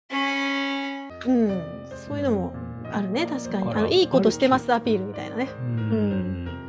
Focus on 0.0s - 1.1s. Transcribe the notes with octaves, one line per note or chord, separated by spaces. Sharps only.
C#4 B5